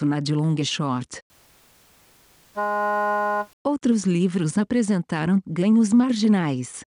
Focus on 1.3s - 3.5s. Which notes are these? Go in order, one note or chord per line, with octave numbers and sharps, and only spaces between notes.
G#3